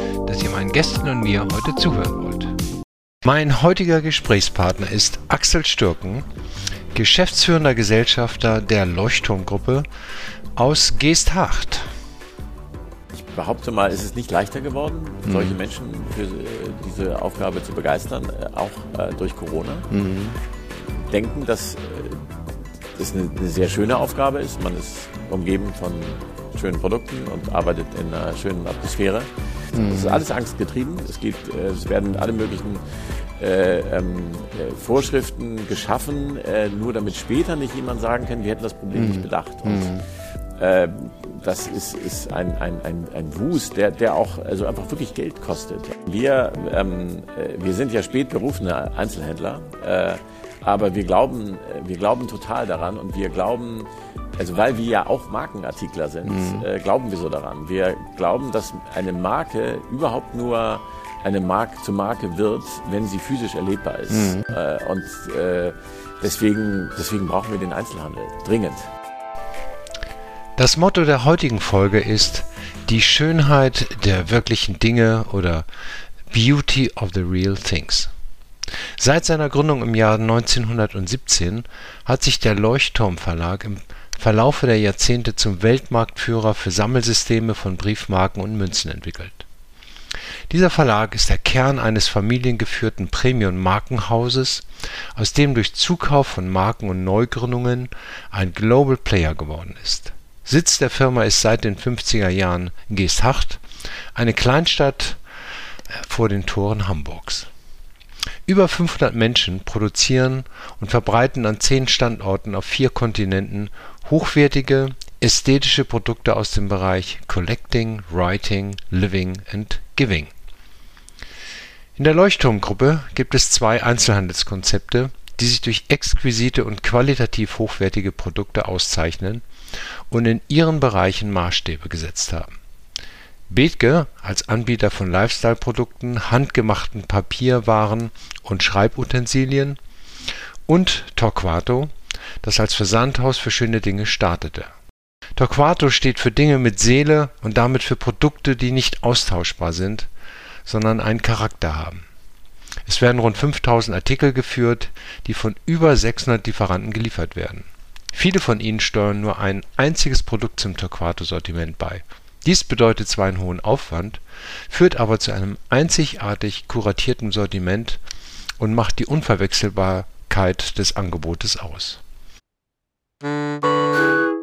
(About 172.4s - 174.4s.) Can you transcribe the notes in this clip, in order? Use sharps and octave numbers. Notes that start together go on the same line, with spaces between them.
D3
D3 B4 B5 C#6
E4 G#4 F#6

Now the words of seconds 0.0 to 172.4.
dass ihr meinen Gästen und mir heute zuhören wollt. Mein heutiger Gesprächspartner ist Axel Stürken, geschäftsführender Gesellschafter der Leuchtturmgruppe aus Geesthacht. Ich behaupte mal, es ist nicht leichter geworden, mhm. solche Menschen für äh, diese Aufgabe zu begeistern, äh, auch äh, durch Corona. Mhm. Denken, dass das eine, eine sehr schöne Aufgabe ist. Man ist umgeben von schönen Produkten und arbeitet in einer schönen Atmosphäre. Mhm. Es ist alles angstgetrieben. Es, geht, es werden alle möglichen äh, ähm, äh, Vorschriften geschaffen, äh, nur damit später nicht jemand sagen kann, wir hätten das Problem mhm. nicht bedacht. Und, mhm. äh, das ist, ist ein, ein, ein, ein Wust, der, der auch also einfach wirklich Geld kostet. Wir, ähm, äh, wir sind ja spät berufene Einzelhändler, äh, aber wir glauben, wir glauben total daran und wir glauben, also weil wir ja auch Markenartikler sind, mhm. äh, glauben wir so daran. Wir glauben, dass eine Marke überhaupt nur eine Marke zur Marke wird, wenn sie physisch erlebbar ist. Mhm. Äh, und äh, deswegen, deswegen brauchen wir den Einzelhandel dringend. Das Motto der heutigen Folge ist die Schönheit der wirklichen Dinge oder Beauty of the Real Things. Seit seiner Gründung im Jahr 1917 hat sich der Leuchtturm Verlag im Verlaufe der Jahrzehnte zum Weltmarktführer für Sammelsysteme von Briefmarken und Münzen entwickelt. Dieser Verlag ist der Kern eines familiengeführten Premium-Markenhauses, aus dem durch Zukauf von Marken und Neugründungen ein Global Player geworden ist. Sitz der Firma ist seit den 50er Jahren Geesthacht, eine Kleinstadt vor den Toren Hamburgs über 500 Menschen produzieren und verbreiten an zehn Standorten auf vier Kontinenten hochwertige, ästhetische Produkte aus dem Bereich Collecting, Writing, Living and Giving. In der Leuchtturmgruppe gibt es zwei Einzelhandelskonzepte, die sich durch exquisite und qualitativ hochwertige Produkte auszeichnen und in ihren Bereichen Maßstäbe gesetzt haben Bethge als Anbieter von Lifestyle-Produkten, handgemachten Papierwaren und Schreibutensilien und Torquato, das als Versandhaus für schöne Dinge startete. Torquato steht für Dinge mit Seele und damit für Produkte, die nicht austauschbar sind, sondern einen Charakter haben. Es werden rund 5000 Artikel geführt, die von über 600 Lieferanten geliefert werden. Viele von ihnen steuern nur ein einziges Produkt zum Torquato-Sortiment bei dies bedeutet zwar einen hohen Aufwand, führt aber zu einem einzigartig kuratierten Sortiment und macht die Unverwechselbarkeit des Angebotes aus.